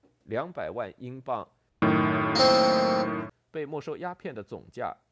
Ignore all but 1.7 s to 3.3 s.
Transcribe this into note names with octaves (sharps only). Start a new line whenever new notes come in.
F#2 A2 D#3
A#3 C4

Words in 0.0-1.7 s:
两百万英镑